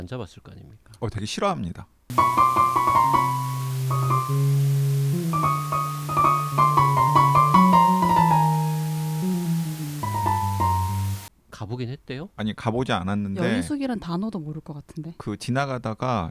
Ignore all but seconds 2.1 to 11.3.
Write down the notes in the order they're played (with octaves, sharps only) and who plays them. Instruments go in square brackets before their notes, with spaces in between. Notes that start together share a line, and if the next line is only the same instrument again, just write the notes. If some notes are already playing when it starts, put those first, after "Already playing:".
Already playing: [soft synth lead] B2
[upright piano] B5 C#6
C6 D6
C6 D6
B5 C#6
C#6
A#5 C6
[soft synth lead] C#3
[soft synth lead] C3 [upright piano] B5 C#6
[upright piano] C#6 D#6
D#6
C6 D6
[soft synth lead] C#3
F3
E3
[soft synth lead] D#3 [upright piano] D6
[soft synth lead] D3 [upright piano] C#6 D#6
[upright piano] C#6 D#6
D#6
D6
C#6 D#6
[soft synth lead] C#3
[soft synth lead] D3 [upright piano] C6 D6
[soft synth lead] C#3 [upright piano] B5 C#6
[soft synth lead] C3 [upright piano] A#5 C6
[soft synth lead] D3
[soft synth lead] C#3 [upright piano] B5 C#6
[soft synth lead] D3 [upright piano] C6 D6
[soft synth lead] F#3 [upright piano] B5 C#6
[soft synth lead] F3 [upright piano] A#5 C6
[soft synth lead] F#3
[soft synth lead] F3 [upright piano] B5
[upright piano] A#5
[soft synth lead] E3 [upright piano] A5 B5
[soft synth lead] D#3 [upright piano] G#5 A#5
[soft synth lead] F#3
F3
E3
D#3
D#3
D3
[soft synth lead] G#2 [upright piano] B5
[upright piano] A#5
[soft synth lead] G2 [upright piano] A5 B5
[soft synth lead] G2
[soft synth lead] F#2 [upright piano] A#5 C6
[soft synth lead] G2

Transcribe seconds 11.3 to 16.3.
가보긴 했대요. 아니 가보지 않았는데 여인숙이란 단어도 모를 것 같은데. 그 지나가다가